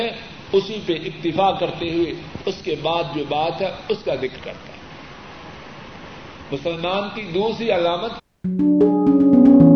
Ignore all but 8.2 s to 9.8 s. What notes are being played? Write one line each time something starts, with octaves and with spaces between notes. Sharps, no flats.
F#3
D4
G#4
C#4
C#4
B3
C#4
E3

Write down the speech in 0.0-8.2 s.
ہے اسی پہ اکتفا کرتے ہوئے اس کے بعد جو بات ہے، اس کا ذکر کرتا ہے۔ مسلمان کی دوسری علامت